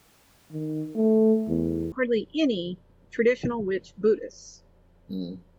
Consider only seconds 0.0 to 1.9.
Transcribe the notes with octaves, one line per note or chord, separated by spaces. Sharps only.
D#3
A3
E2